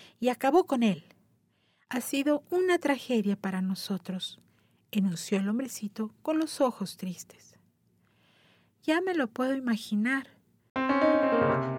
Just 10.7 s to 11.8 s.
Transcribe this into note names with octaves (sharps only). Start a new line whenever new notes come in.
C4
C#4
D#4
D#4
C4
A#3
C#3
C3